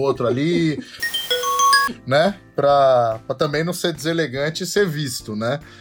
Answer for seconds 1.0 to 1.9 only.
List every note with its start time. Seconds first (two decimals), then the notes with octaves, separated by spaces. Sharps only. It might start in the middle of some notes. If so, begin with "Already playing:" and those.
1.03 A#6
1.14 G7
1.31 B4
1.43 C#6
1.59 C#6
1.73 G#6